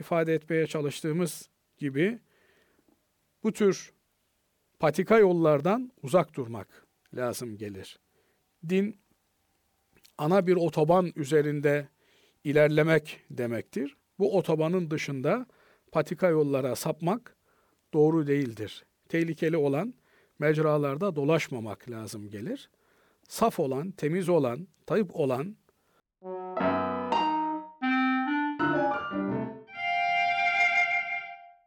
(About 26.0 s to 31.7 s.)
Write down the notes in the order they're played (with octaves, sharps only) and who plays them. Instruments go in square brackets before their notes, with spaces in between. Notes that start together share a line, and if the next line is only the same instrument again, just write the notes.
[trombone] F#3
[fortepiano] F#2 E5 [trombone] B3
[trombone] D#4 [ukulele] A#5
[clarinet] C4
D4
[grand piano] D3 E4 F4 A#5 E6 F#6
C#4 D5 G#5
D6 F6
G3 D4
C3 A3
[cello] F5 G5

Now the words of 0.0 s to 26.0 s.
ifade etmeye çalıştığımız gibi bu tür patika yollardan uzak durmak lazım gelir. Din ana bir otoban üzerinde ilerlemek demektir. Bu otobanın dışında patika yollara sapmak doğru değildir. Tehlikeli olan mecralarda dolaşmamak lazım gelir. Saf olan, temiz olan, tayyip olan,